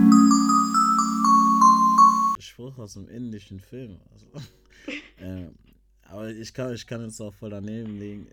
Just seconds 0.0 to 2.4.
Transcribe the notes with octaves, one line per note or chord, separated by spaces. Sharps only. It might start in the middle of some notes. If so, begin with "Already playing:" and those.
Already playing: F#3 A3 C#4
D#6
D6
D#6
E6
D6
C#6
C6
C#6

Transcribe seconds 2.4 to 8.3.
Spruch aus einem indischen Film. Also, ähm, aber ich kann, ich kann jetzt auch voll daneben liegen.